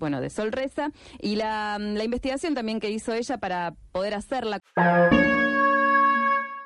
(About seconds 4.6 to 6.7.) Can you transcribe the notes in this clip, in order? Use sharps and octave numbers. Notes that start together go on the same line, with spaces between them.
F3 G#6
A#3 D4 C#5